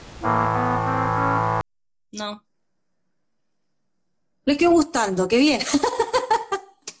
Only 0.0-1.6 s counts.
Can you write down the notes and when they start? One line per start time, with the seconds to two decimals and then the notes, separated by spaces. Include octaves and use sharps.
0.23 A2 E3 A#3
0.53 B3
0.85 C4
1.15 C#4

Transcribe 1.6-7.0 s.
No. Le quedó gustando, qué bien.